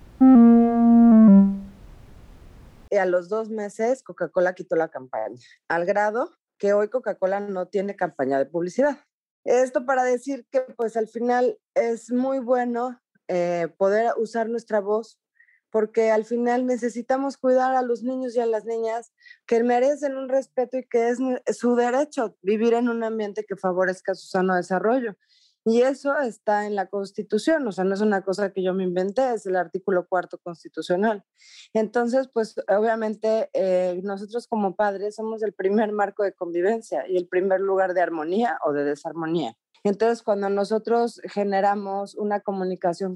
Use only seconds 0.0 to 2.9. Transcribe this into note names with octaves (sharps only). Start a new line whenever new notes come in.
C4
A#3
A3
G3